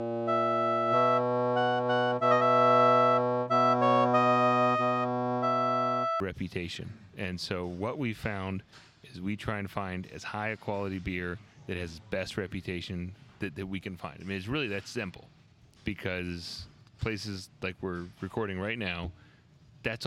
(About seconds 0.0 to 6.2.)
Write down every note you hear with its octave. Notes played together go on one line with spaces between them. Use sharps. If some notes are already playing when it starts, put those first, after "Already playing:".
Already playing: A#2
E5
B2
F#5
F#5
B2 E5
D#5
E5
B2 E5
C#5
D#5
B2
E5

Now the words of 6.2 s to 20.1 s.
reputation. And so, what we found is we try and find as high a quality beer that has best reputation that, that we can find. I mean, it's really that simple because places like we're recording right now, that's